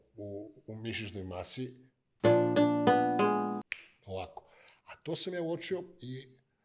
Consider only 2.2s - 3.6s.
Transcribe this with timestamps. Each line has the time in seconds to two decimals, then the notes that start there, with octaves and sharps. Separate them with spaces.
2.24 A#2 F3 D4
2.56 D4
2.87 B3
3.19 G#3